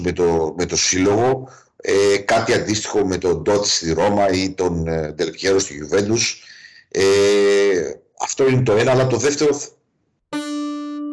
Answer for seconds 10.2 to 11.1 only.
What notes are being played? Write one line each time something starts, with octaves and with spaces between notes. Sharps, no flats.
D4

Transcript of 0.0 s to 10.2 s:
με το, με το σύλλογο ε, κάτι αντίστοιχο με τον Ντότι στη Ρώμα ή τον ε, Ντελπιέρο στη Γιουβέντους ε, αυτό είναι το ένα αλλά το δεύτερο